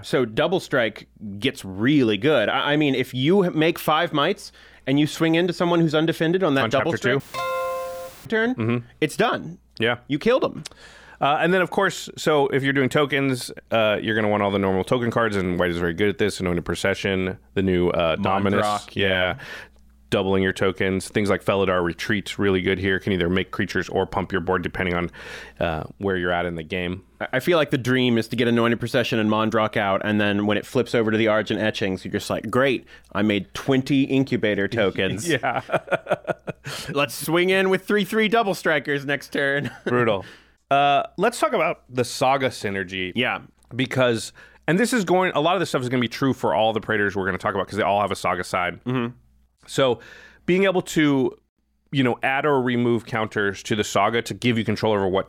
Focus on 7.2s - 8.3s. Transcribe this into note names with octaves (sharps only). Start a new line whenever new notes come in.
C5 F5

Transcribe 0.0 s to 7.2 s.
So double strike gets really good. I, I mean, if you make five mites and you swing into someone who's undefended on that On double chapter two?